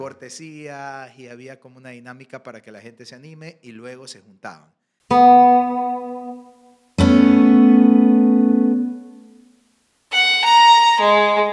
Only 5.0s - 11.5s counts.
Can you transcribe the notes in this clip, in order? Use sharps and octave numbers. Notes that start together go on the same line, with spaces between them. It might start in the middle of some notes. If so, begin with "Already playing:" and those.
B3
A3 B3 C#4
F#5
A#5
G#3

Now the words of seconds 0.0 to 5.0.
cortesías y había como una dinámica para que la gente se anime y luego se juntaban.